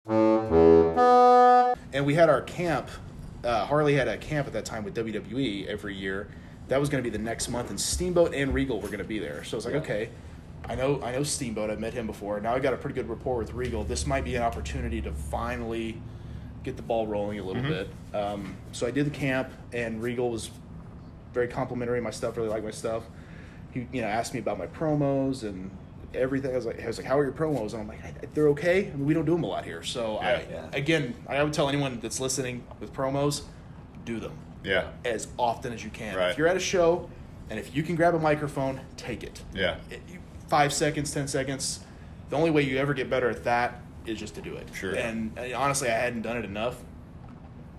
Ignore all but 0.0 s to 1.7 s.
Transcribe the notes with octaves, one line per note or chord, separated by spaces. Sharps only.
A2
E2
B3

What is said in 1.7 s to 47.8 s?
And we had our camp. Uh, Harley had a camp at that time with WWE every year. That was going to be the next month, and Steamboat and Regal were going to be there. So I was like, Yeah. okay, I know I know Steamboat. I've met him before. Now I got a pretty good rapport with Regal. This might be an opportunity to finally get the ball rolling a little bit. Um, so I did the camp, and Regal was very complimentary my stuff. Really liked my stuff. He, you know, asked me about my promos and everything. I was like, I was like, how are your promos? And I'm like, they're okay. I mean, we don't do them a lot here. So I, Yeah. Yeah. again, I would tell anyone that's listening with promos, do them Yeah. as often as you can. Right. If you're at a show and if you can grab a microphone, take it. Yeah. It- you- five seconds, ten seconds. The only way you ever get better at that is just to do it. Sure. And uh, honestly, I hadn't done it enough.